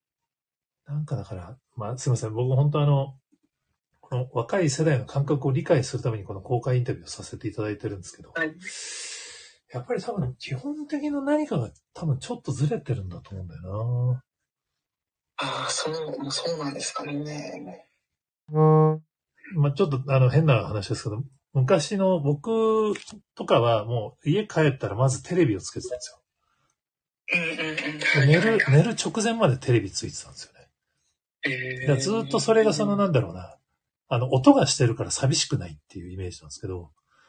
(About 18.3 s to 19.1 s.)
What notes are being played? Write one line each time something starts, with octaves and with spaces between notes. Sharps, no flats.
D#3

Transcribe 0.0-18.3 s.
なんかだから、まあすいません。僕本当あの、この若い世代の感覚を理解するためにこの公開インタビューをさせていただいてるんですけど、はい。やっぱり多分基本的な何かが多分ちょっとずれてるんだと思うんだよああ、そう、そうなんですかね。